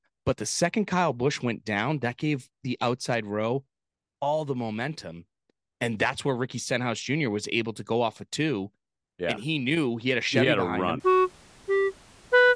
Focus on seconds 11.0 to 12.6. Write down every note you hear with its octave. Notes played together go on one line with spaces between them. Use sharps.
F#4
G4
B4